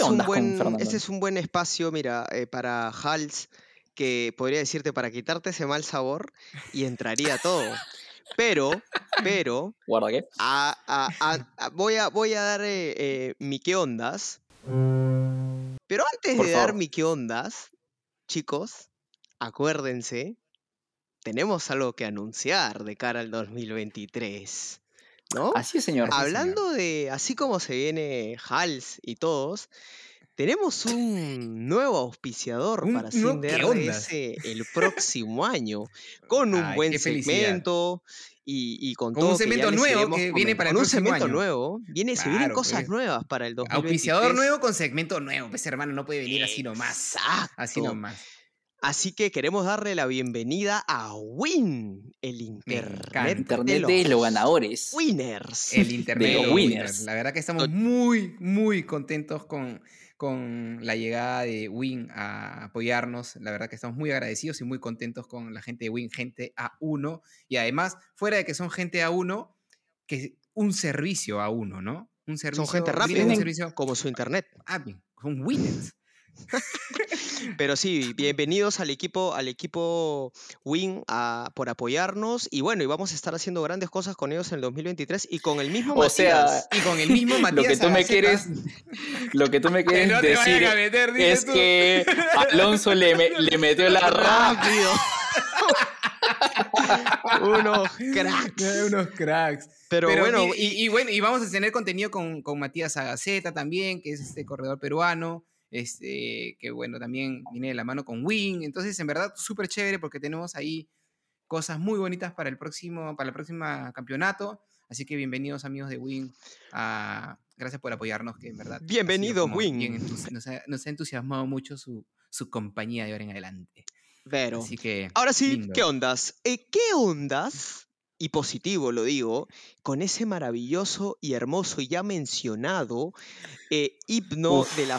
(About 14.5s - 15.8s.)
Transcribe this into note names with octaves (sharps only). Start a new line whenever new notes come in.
C3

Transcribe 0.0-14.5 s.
un onda con buen, Fernando? este es un buen espacio, mira, eh, para Hals, que podría decirte para quitarte ese mal sabor y entraría todo. Pero, pero, Guarda que. a- a- a- a- voy, a, voy a dar eh, eh, mi qué ondas.